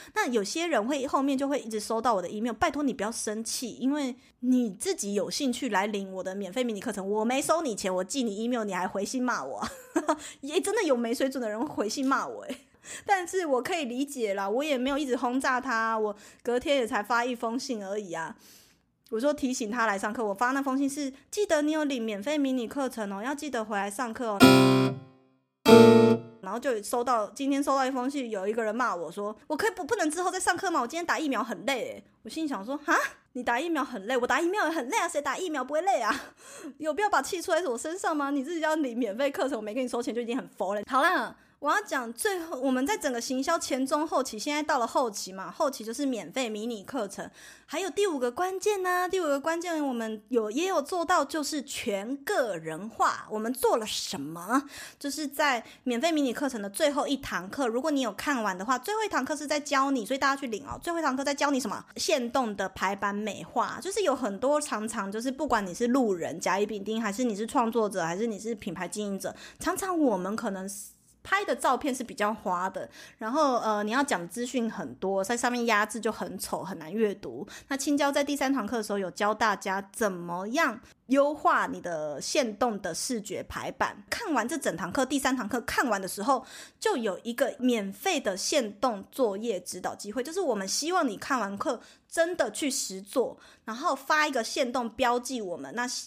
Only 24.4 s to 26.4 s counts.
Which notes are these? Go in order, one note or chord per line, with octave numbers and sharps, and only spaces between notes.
C3 G3 C4 F4
A#2 A3 D4